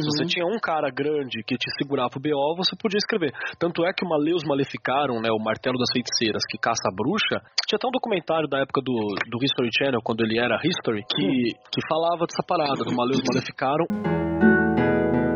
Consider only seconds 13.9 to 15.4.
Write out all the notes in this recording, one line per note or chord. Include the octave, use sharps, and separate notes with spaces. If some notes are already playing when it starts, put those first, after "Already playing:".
Already playing: G#2 G#3
E2 G#4
A3 F#4
B2 G#4
B2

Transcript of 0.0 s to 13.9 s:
você tinha um cara grande que te segurava o BO, você podia escrever. Tanto é que o Maleus Maleficaram, né, o Martelo das Feiticeiras, que caça a bruxa, tinha até um documentário da época do, do History Channel, quando ele era History, que, que falava dessa parada do Maleus Maleficaram